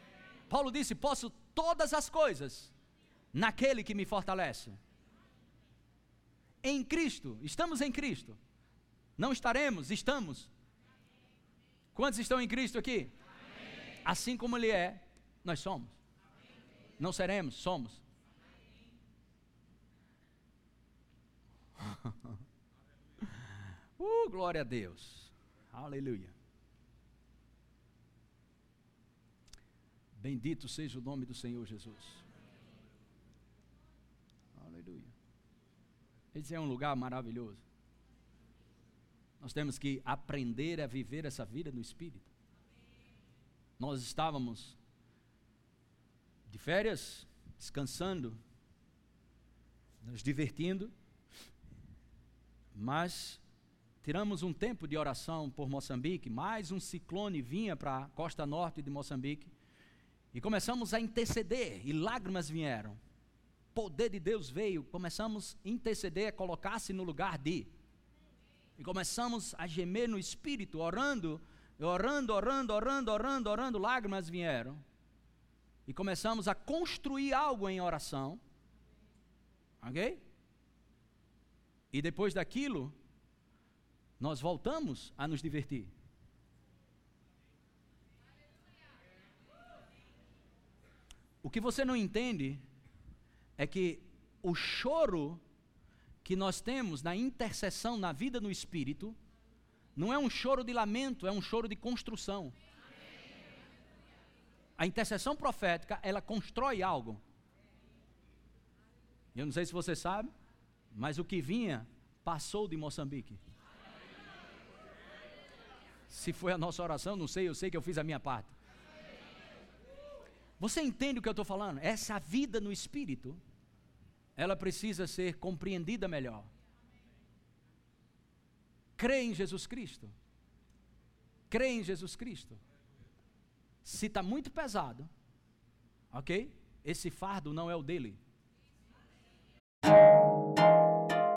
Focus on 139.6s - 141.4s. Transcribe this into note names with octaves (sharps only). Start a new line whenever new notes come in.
D3 D#3 F#3 G#3 A#3
E3 G#3 D4 A#4 F5 C6
F4 D5 D#5